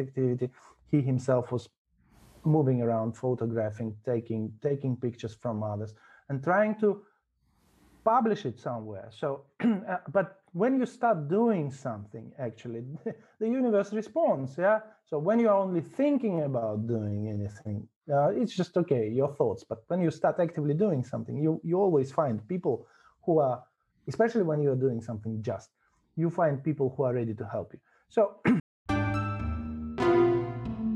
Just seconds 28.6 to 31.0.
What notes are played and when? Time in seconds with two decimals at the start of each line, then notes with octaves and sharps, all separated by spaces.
28.89 G#2 D4 G5 D6
29.14 E6
29.39 D#2
29.98 A#1 C3 B3 F4
30.65 A3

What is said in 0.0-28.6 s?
activity. He himself was moving around, photographing, taking, taking pictures from others, and trying to publish it somewhere. So, uh, but when you start doing something, actually, the universe responds. Yeah. So when you're only thinking about doing anything, uh, it's just okay, your thoughts. But when you start actively doing something, you you always find people who are, especially when you are doing something just, you find people who are ready to help you. So